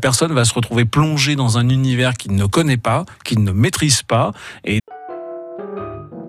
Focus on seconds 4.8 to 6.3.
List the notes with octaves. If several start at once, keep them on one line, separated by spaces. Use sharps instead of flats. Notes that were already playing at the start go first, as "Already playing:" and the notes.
A4 F#5
F4 B4 E5
G3 G4 G#4 C#5
D2 G#2 F4 G4 E5 D#6
D3
E3 F#3 A3 A#3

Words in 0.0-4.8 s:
personne va se retrouver plongée dans un univers qu'il ne connaît pas, qu'il ne maîtrise pas, et